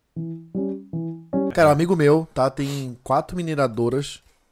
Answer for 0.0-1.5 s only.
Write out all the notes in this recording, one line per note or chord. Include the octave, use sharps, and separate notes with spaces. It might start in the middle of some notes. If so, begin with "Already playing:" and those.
E3
G3 C#4
E3
G3 C#4